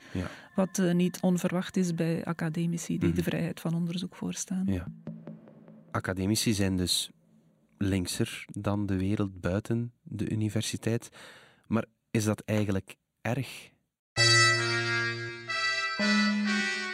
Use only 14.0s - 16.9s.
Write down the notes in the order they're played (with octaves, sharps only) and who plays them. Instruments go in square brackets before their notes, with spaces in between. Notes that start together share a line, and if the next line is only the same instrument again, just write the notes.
[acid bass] A#2 [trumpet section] C4 E5
[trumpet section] A#3
G4 E5
[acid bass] G#3 [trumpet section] D4 B4 E5
[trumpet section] F#4 G4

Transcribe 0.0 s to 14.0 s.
Ja. Wat niet onverwacht is bij academici die Mhm. de vrijheid van onderzoek voorstaan. Ja. Academici zijn dus linkser dan de wereld buiten de universiteit. Maar is dat eigenlijk erg?